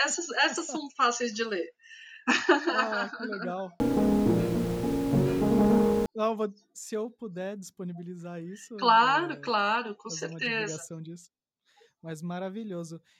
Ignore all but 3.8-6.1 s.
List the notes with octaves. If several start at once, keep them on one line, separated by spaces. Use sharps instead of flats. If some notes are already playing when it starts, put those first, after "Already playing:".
Already playing: B2 A#3 B3 C#4 D#4
G#3 B3
A#2 F3 A#3
A#3
A#3 C#4
C#3 F#3 A#3
G#3
A#3
G#3
A#3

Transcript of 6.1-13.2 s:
Não, vou, se eu puder disponibilizar isso. Claro, é, claro, com certeza. Uma divulgação disso. Mas maravilhoso.